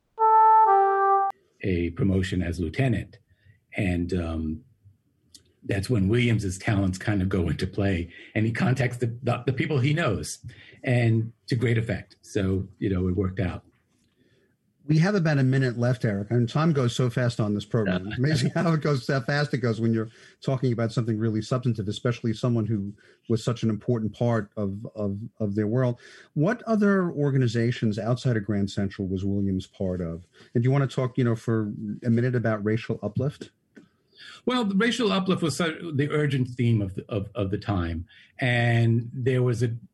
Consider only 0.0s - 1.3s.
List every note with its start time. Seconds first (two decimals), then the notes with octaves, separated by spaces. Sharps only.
0.20 A4
0.67 G4